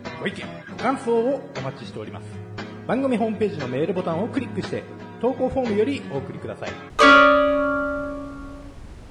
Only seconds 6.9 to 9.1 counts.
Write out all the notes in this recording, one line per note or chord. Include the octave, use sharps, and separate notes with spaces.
C#4 C#5 D5 D#6